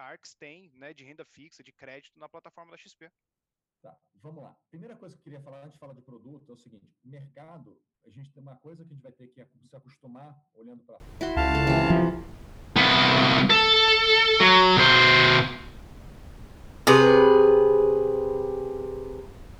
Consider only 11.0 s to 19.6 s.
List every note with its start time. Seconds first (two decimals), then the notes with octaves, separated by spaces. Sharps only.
11.21 E4 F#4 C6
11.37 C#2 F5 A5
11.55 A4
11.67 C3 E3
11.90 F3
12.76 C2 B3
13.50 A4
14.40 F#3
14.77 B2 C5
16.87 C3 G#4 B4